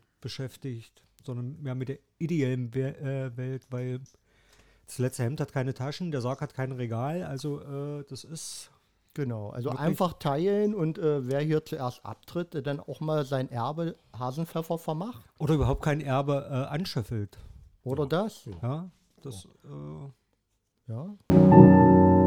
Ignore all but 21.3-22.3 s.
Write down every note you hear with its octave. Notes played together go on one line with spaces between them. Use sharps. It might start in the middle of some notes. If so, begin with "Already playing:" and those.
Already playing: F#2 D#3
F#2 D#3 A5